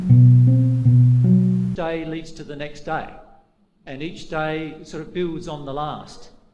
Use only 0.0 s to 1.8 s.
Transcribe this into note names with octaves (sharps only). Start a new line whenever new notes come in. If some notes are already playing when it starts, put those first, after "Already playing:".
Already playing: F#3
B2
C4
B2
F#3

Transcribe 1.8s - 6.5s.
day leads to the next day. And each day sort of builds on the last.